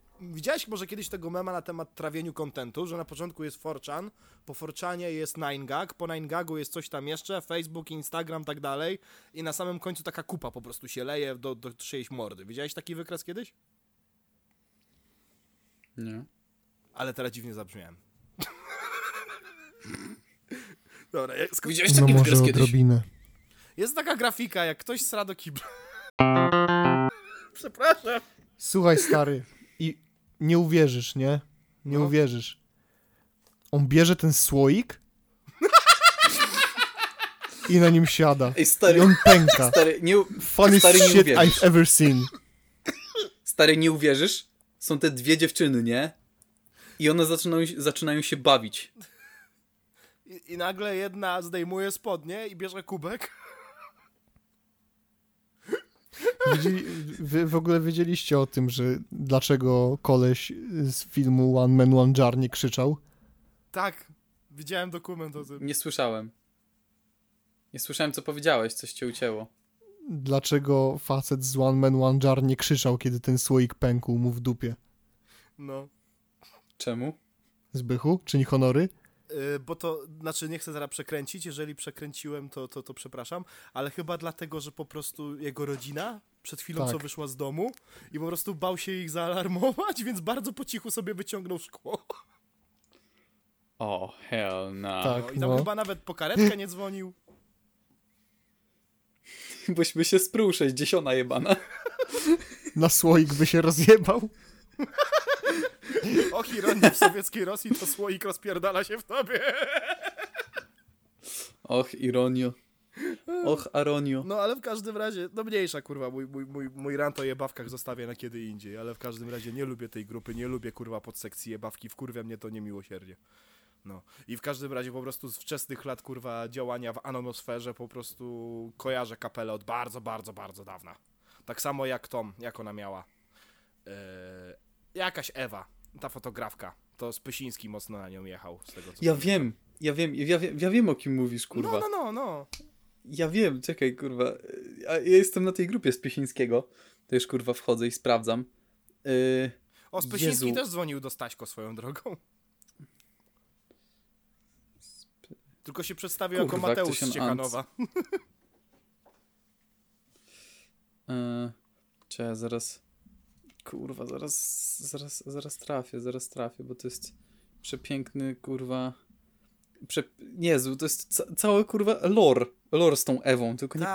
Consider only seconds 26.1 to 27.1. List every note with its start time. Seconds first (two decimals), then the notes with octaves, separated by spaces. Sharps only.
26.20 C3
26.36 F3
26.52 F3
26.68 F3
26.85 C3